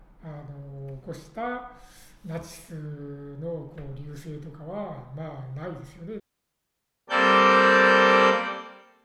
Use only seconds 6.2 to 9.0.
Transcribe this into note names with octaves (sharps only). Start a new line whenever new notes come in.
G3 A#3 C4 A4 D5 G6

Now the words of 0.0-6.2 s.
あの起こしたナチスのこう流星とかはまあないですよね。